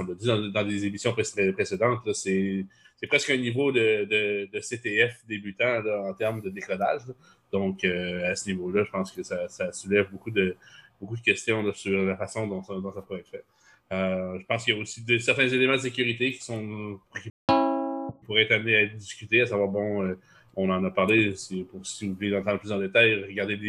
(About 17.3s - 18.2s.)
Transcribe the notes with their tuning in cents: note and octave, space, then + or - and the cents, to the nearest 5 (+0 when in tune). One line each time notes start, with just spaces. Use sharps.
C#4 -40 E4 -10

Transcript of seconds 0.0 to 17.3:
On l'a dit dans, des émissions précédentes, c'est presque un niveau de, de, CTF débutant en termes de décodage. Donc, à ce niveau-là, je pense que ça, ça, soulève beaucoup de, beaucoup de questions sur la façon dont, dont ça pourrait être fait. Euh, je pense qu'il y a aussi de, certains éléments de sécurité qui sont qui